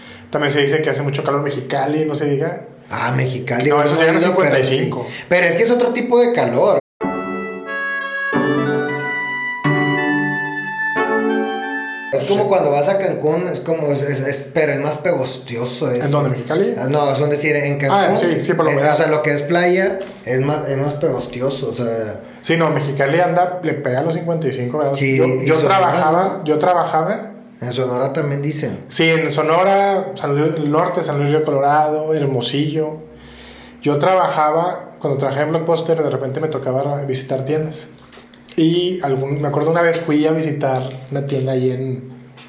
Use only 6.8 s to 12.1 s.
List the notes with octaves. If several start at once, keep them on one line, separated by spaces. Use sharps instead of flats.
G3 C#4 F#4 A4 E5
C#5
C#5
C#3 G3 B3 D4 A4 D5
E5
F#5
F#5
B5
B5
D3 G3 D4 F#4 B5
A5
A5
A3 C#4 F#4 A4
G5
A5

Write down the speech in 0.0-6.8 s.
también se dice que hace mucho calor en Mexicali, no se diga. Ah, Mexicali. No, eso llega a 55. Pero, es que es otro tipo de calor.